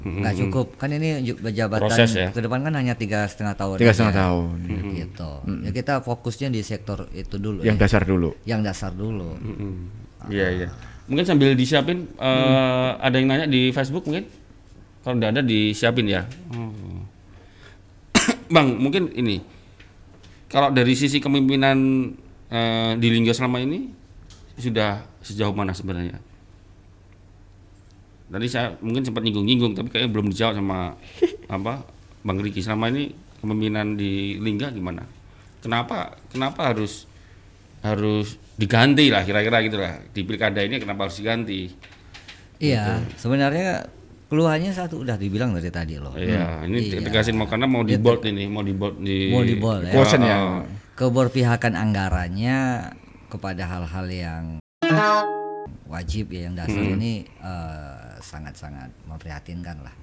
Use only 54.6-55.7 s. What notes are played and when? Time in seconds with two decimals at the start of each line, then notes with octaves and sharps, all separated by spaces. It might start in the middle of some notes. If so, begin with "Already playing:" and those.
54.82 E4
54.90 D#3
54.97 G#3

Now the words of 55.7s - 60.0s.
wajib ya yang dasar Hmm. ini eh, sangat-sangat memprihatinkan lah.